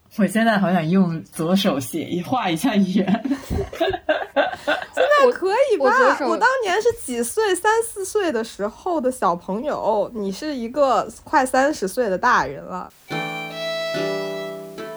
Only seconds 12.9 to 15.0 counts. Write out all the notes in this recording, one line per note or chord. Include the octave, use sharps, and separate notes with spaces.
E3 A3 D4 G5
E5
E3 G3 D4
A3 E4 A4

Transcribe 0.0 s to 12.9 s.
我现在好想用左手写一画一下圆。现在可以吧？我当年是几岁，三四岁的时候的小朋友，你是一个快三十岁的大人了。